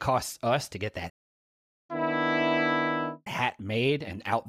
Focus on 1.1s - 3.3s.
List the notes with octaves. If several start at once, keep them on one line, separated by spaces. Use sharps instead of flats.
D#3 B3 D4 E4